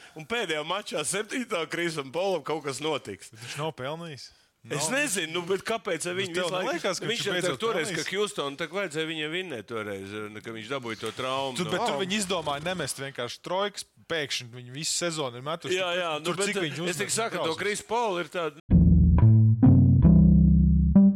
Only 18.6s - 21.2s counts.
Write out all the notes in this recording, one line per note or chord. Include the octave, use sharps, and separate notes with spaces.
D#1 A1 D#2 F3
A2
F#2 C3 A#3 C4
C#2 E3 G3
G3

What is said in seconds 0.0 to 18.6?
Un pēdējā mačā, septītā krīzes un polam, kaut kas notiks. Viņš nav pelnījis. No. Es nezinu, nu, kāpēc viņi liekas, ka viņš jau toreiz, ka Houston tā vajadzēja viņam vinnēt toreiz, ka viņš dabūja to traumu. Tur, no. Bet tur viņi izdomāja nemest vienkārši trojkas, pēkšņi viņi visu sezonu ir metuši. Jā, jā, nu, tur, bet, cik viņi Es tikai saku, to Kris Paul ir tāda,